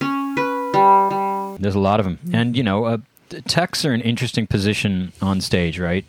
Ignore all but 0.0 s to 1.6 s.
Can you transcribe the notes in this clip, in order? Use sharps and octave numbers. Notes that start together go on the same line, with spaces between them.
C#4
B4
G3
G3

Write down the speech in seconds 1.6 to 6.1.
There's a lot of them, and you know, uh, techs are an interesting position on stage, right?